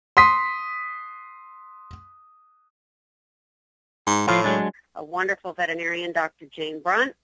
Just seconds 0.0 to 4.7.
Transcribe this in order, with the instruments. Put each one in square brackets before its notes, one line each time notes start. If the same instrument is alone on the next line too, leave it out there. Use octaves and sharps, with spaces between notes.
[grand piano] C6 D#6 B6
[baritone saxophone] G#2
[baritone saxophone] A2 [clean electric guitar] F3 F4
[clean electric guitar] F#3 G#3 D4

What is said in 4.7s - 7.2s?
a wonderful veterinarian, Dr. Jane Brunt,